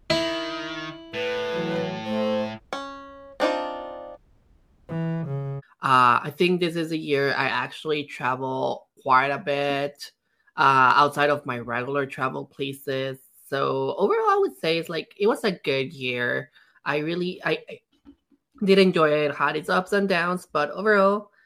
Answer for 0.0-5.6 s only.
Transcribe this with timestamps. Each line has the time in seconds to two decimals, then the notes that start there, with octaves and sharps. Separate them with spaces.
0.10 D#3 E4
1.14 A2 B4
1.54 E3 F#3
2.06 A3 C5
2.73 C#4
3.40 C4 D4 D#4 F4
4.89 E3
5.27 C#3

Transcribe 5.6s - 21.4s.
uh, I think this is a year I actually travel quite a bit uh, outside of my regular travel places. So overall, I would say it's like it was a good year. I really I, I did enjoy it. Had its ups and downs, but overall,